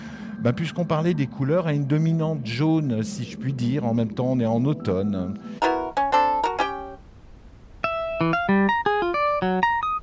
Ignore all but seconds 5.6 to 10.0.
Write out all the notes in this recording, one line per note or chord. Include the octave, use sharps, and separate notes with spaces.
B3 E4 F#4 A#4
C#4
C4 D4 A4
F#4 A#4
C#4 G4 G5
E5
E3
F5
G3
A#5
G#4
F4
D5
F#3
A#5
D#6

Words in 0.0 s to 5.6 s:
ben, puisqu'on parlait des couleurs, a une dominante jaune, si je puis dire, en même temps on est en automne